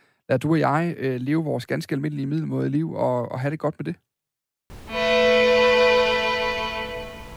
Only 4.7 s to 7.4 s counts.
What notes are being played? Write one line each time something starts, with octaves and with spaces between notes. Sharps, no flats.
A3 B4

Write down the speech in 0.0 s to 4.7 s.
lade du og jeg øh, leve vores ganske almindelige middelmåde liv, og, og have det godt med det.